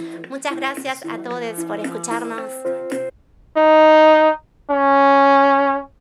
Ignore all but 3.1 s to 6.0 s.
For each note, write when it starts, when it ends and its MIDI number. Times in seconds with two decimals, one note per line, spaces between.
3.57 4.31 63
4.71 5.80 61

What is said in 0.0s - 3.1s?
Muchas gracias a todos por escucharnos.